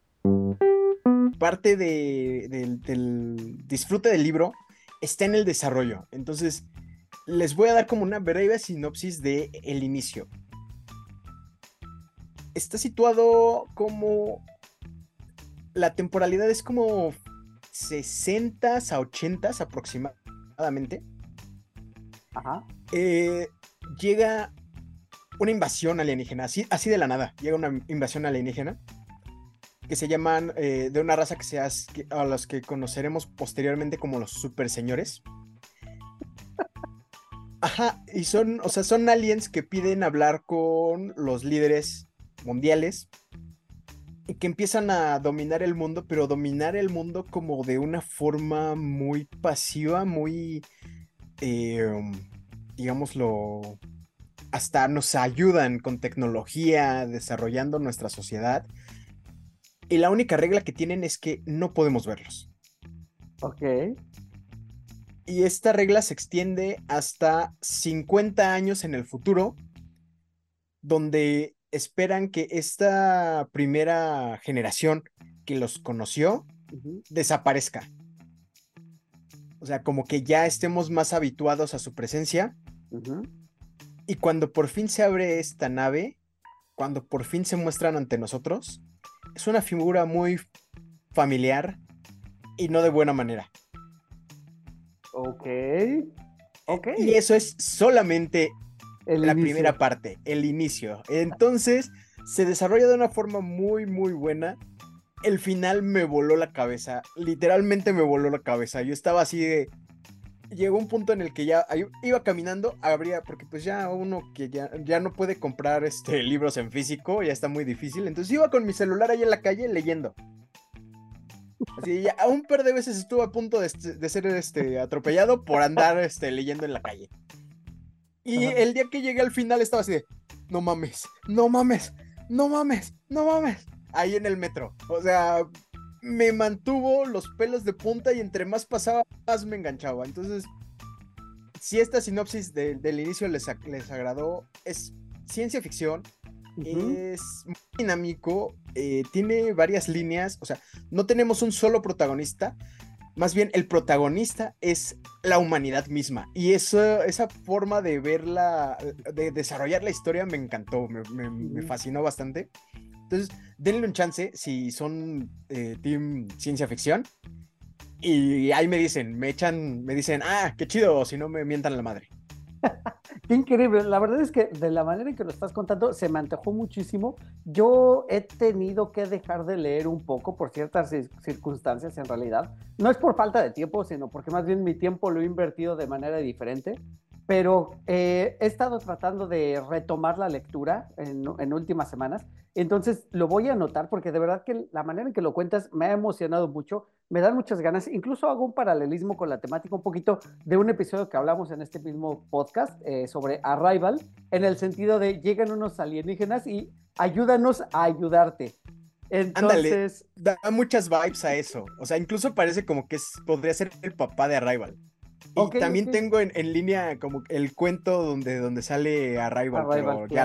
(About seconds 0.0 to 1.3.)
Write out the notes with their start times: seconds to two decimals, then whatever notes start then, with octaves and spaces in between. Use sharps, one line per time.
0.25 G2
0.61 G4
1.06 B3